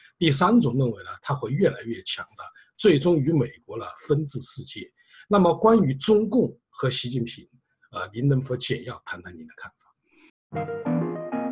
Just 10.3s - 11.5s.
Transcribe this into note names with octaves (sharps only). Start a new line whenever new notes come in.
C#2 G2 D#3 A#4 F5
A#4
E3 B3 D4 D5 F5 A5
F4 G#4
D#5
A#3 C4 A#4 D#5 G#5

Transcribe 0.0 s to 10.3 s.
第三种认为呢，他会越来越强大，最终与美国呢分治世界。那么，关于中共和习近平，呃，您能否简要谈谈您的看法？